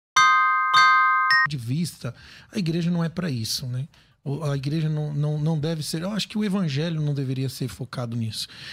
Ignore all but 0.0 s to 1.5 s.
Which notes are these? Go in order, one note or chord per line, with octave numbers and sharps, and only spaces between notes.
C6 D#6 G6 C7
C6 D#6 G6 C7
A#6